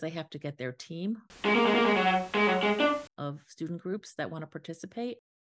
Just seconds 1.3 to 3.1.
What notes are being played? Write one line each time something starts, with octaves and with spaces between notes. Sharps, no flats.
G#3
A#3
G#3
A#3
G#3
F#3
G#3
F#3
G#3
D4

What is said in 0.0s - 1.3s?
they have to get their team